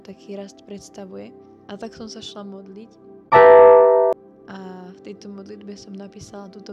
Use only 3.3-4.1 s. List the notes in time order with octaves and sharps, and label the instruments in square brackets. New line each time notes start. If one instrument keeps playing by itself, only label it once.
[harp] G4 B4 E5 A5 A#5 D6